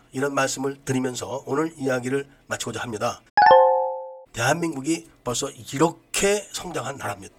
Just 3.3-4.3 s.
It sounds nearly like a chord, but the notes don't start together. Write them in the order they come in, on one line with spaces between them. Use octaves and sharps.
G#5 F#5 A5 C5